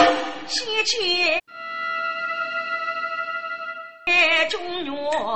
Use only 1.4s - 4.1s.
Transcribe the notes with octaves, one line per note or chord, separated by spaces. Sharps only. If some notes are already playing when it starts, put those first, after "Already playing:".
E5 F6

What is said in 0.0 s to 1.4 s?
西去